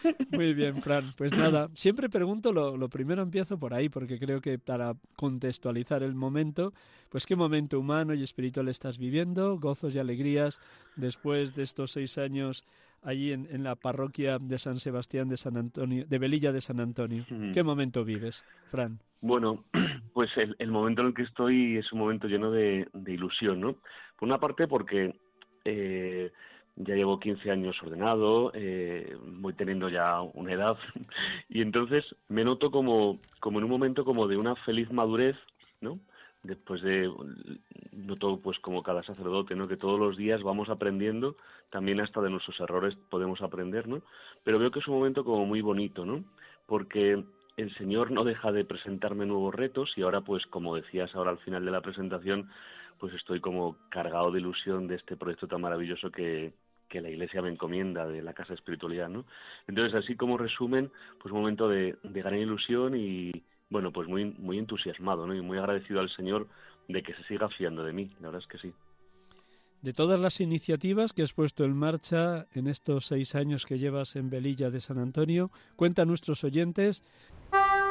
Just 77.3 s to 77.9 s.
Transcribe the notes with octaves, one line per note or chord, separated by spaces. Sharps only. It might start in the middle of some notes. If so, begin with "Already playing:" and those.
G4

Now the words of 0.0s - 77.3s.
Muy bien, Fran. Pues nada, siempre pregunto, lo, lo, primero empiezo por ahí, porque creo que para contextualizar el momento, pues qué momento humano y espiritual estás viviendo, gozos y alegrías después de estos seis años allí en, en la parroquia de San Sebastián de San Antonio, de Velilla de San Antonio. ¿Qué momento vives, Fran? Bueno, pues el, momento en el que estoy es un momento lleno de, ilusión, ¿no? Por una parte porque eh, ya llevo 15 años ordenado, eh, voy teniendo ya una edad y entonces me noto como, como en un momento como de una feliz madurez, ¿no? Después de, noto pues como cada sacerdote, ¿no? Que todos los días vamos aprendiendo, también hasta de nuestros errores podemos aprender, ¿no? Pero veo que es un momento como muy bonito, ¿no? Porque el Señor no deja de presentarme nuevos retos y ahora, pues, como decías ahora al final de la presentación, pues estoy como cargado de ilusión de este proyecto tan maravilloso que, que la Iglesia me encomienda de la Casa Espiritualidad, ¿no? Entonces, así como resumen, pues un momento de, de gran ilusión y, bueno, pues muy, muy entusiasmado, ¿no? Y muy agradecido al Señor de que se siga fiando de mí, la verdad es que sí. De todas las iniciativas que has puesto en marcha en estos seis años que llevas en Velilla de San Antonio, cuenta a nuestros oyentes